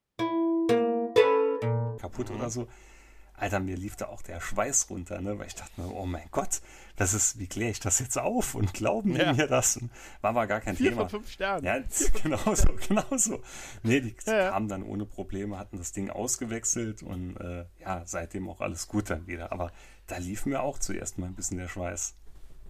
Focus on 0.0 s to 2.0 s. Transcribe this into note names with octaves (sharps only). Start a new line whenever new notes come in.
E4
A#3
C#4 A4 B4
A#2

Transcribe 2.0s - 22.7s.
kaputt Mhm. oder so. Alter, mir lief da auch der Schweiß runter, ne? weil ich dachte mir, oh mein Gott, das ist, wie kläre ich das jetzt auf und glauben die Ja. mir das? War aber gar kein Vier Thema. von fünf Sternen. Ja, genau so, genau so. Nee, die Ja, kamen dann ohne Probleme, hatten das Ding ausgewechselt und äh, ja, seitdem auch alles gut dann wieder. Aber da lief mir auch zuerst mal ein bisschen der Schweiß.